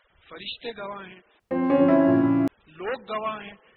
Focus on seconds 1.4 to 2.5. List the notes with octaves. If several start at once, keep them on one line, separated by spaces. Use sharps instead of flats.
F3 C4
C#4
F3
E4
A#2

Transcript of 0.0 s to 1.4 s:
فرشتے گواہ ہیں،